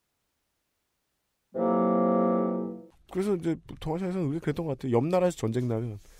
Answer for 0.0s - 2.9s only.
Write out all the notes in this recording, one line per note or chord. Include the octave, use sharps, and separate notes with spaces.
F2 C3 E3 F#3 A#3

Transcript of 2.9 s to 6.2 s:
그래서 이제 동아시아에서는 우리가 그랬던 것 같아요. 옆 나라에서 전쟁 나면,